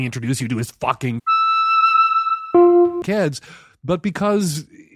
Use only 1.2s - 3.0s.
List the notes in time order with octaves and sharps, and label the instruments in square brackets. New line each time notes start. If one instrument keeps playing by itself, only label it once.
[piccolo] E6
[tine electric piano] F4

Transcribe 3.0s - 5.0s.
kids, but because,